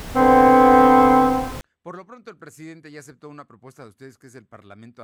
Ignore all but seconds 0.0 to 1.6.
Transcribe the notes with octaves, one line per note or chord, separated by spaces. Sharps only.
D3 B3 C4